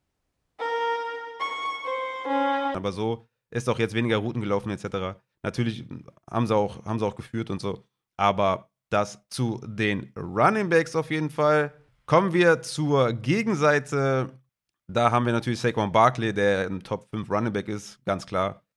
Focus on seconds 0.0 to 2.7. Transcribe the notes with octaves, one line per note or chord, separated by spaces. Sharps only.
A#4
C#6
C5
C#4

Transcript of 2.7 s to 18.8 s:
Aber so ist auch jetzt weniger Routen gelaufen, etc. Natürlich haben sie auch, haben sie auch geführt und so. Aber das zu den Running Backs auf jeden Fall. Kommen wir zur Gegenseite. Da haben wir natürlich Saquon Barkley, der im Top 5 Running Back ist, ganz klar.